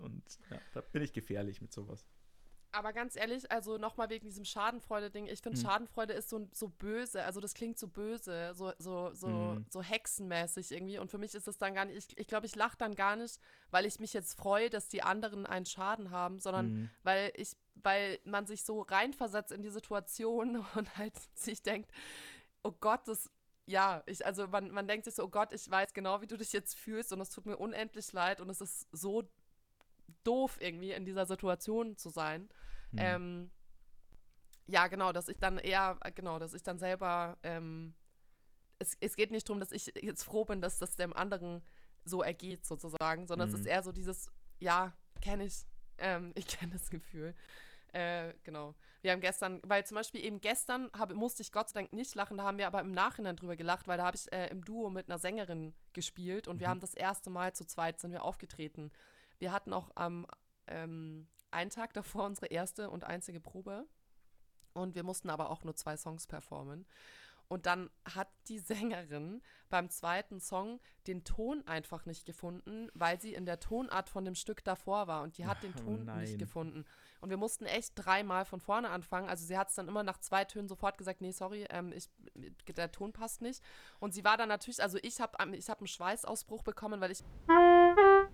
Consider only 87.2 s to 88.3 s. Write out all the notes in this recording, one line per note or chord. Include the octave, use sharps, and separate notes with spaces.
E4
F4
G#4
G4